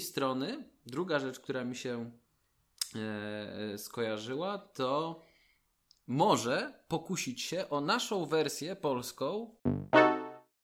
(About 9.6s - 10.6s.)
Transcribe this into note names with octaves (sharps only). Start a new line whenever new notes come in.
G1
C3 D#4 F#4 A4